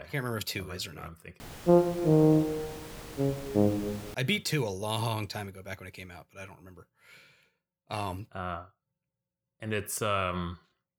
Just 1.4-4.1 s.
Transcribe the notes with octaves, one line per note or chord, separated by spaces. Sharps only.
F3
D#3
C#3
G#2